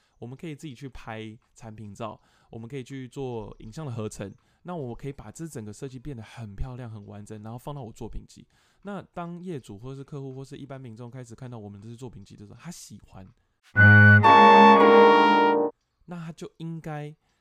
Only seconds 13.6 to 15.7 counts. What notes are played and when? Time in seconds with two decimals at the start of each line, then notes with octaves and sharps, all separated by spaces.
13.77 G#2 F#6
14.24 A#2 C#3 G#3 C#4 A5 C#6
14.80 D3 D#3 G3 A#4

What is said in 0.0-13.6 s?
我们可以自己去拍产品照，我们可以去做影像的合成，那我可以把这整个设计变得很漂亮、很完整，然后放到我作品集。那当业主或是客户或是一般民众开始看到我们这些作品集的时候，他喜欢，